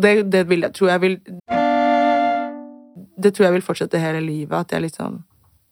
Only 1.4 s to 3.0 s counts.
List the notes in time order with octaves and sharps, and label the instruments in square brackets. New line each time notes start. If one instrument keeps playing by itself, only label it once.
[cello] B3 D4 [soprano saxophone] F5